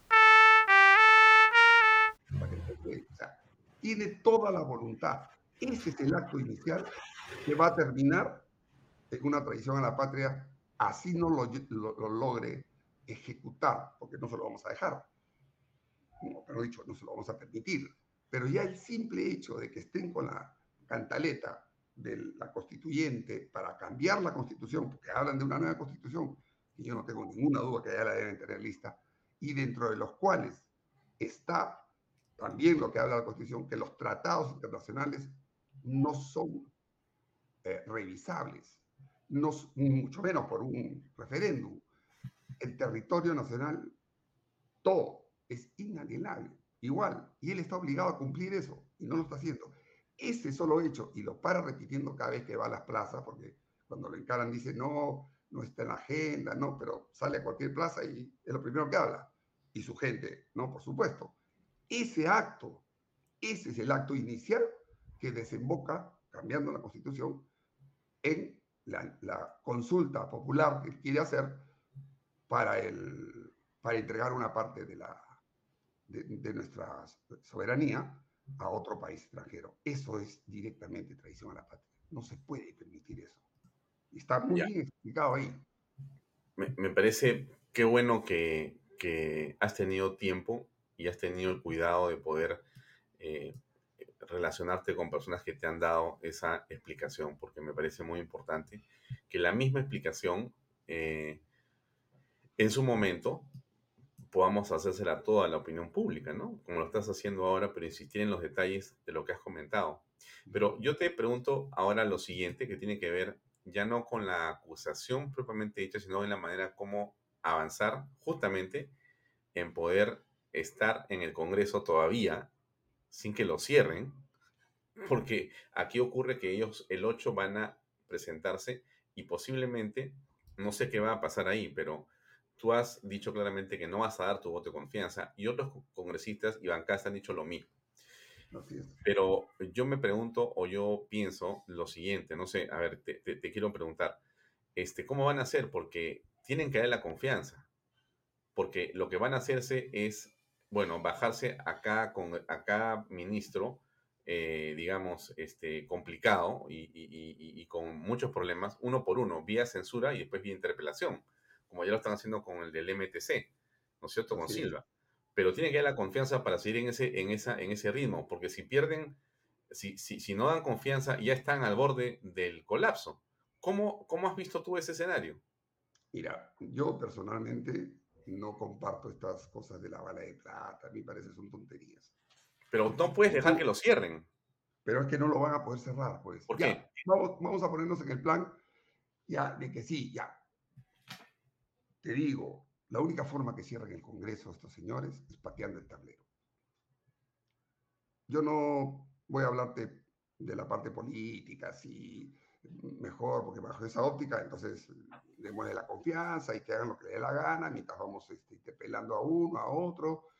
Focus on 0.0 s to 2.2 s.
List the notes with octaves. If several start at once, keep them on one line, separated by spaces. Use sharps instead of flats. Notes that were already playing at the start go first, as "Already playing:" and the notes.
A4
G4
A4
A#4
A4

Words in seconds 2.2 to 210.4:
O sea, tiene toda la voluntad. Ese es el acto inicial que va a terminar en una traición a la patria, así no lo, lo logre ejecutar, porque no se lo vamos a dejar. No, pero dicho, no se lo vamos a permitir. Pero ya el simple hecho de que estén con la cantaleta de la constituyente para cambiar la constitución, porque hablan de una nueva constitución, y yo no tengo ninguna duda que ya la deben tener lista, y dentro de los cuales está también lo que habla la constitución, que los tratados internacionales no son eh, revisables, no, mucho menos por un referéndum el territorio nacional, todo es inalienable, igual, y él está obligado a cumplir eso, y no lo está haciendo. Ese solo hecho, y lo para repitiendo cada vez que va a las plazas, porque cuando lo encaran dice, no, no está en la agenda, no, pero sale a cualquier plaza y es lo primero que habla. y su gente, ¿no? Por supuesto. Ese acto, ese es el acto inicial que desemboca, cambiando la constitución, en la, consulta popular que quiere hacer para, el, para entregar una parte de, la, de, nuestra soberanía a otro país extranjero. Eso es directamente traición a la patria. No se puede permitir eso. Está muy bien explicado ahí. Me, me parece qué bueno que, que, has tenido tiempo y has tenido el cuidado de poder eh, relacionarte con personas que te han dado esa explicación, porque me parece muy importante que la misma explicación eh, en su momento podamos hacérsela toda la opinión pública, ¿no? Como lo estás haciendo ahora, pero insistir en los detalles de lo que has comentado. Pero yo te pregunto ahora lo siguiente, que tiene que ver ya no con la acusación propiamente dicha, sino en la manera como avanzar justamente en poder estar en el Congreso todavía sin que lo cierren, porque aquí ocurre que ellos el 8 van a presentarse y posiblemente, no sé qué va a pasar ahí, pero tú has dicho claramente que no vas a dar tu voto de confianza y otros congresistas y bancadas han dicho lo mismo. Pero yo me pregunto o yo pienso lo siguiente, no sé, a ver, te, quiero preguntar, este, ¿cómo van a hacer? Porque tienen que dar la confianza, porque lo que van a hacerse es, bueno, bajarse acá con acá ministro, eh, digamos, este, complicado y, con muchos problemas, uno por uno, vía censura y después vía interpelación, como ya lo están haciendo con el del MTC, ¿no es cierto? Con Silva pero tiene que dar la confianza para seguir en ese, en esa, en ese ritmo, porque si pierden, si, si, si no dan confianza, ya están al borde del colapso. ¿Cómo, ¿Cómo has visto tú ese escenario? Mira, yo personalmente no comparto estas cosas de la bala de plata, a mí parece son tonterías. Pero no puedes dejar que lo cierren. Pero es que no lo van a poder cerrar, pues. ¿Por qué? Vamos, vamos a ponernos en el plan ya de que sí, ya. Te digo, la única forma que cierren el Congreso estos señores es pateando el tablero. Yo no voy a hablarte de la parte política, si mejor, porque bajo esa óptica, entonces démosle la confianza y que hagan lo que les dé la gana, mientras vamos este, interpelando a uno, a otro.